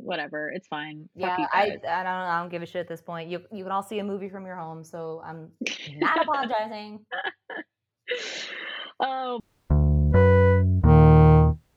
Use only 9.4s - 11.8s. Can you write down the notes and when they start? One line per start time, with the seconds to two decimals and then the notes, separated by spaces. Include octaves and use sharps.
9.70 D2
10.14 F#2 B4
10.84 D#2 A#2 D#3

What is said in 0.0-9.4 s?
Whatever. It's fine. Yeah, I, I don't I don't give a shit at this point. You you can all see a movie from your home, so I'm not apologizing. oh,